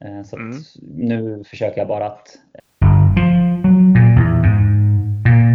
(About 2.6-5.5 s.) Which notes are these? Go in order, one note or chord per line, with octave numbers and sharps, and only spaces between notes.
G1
F3
F#3
A#2
E2
G#2
A#2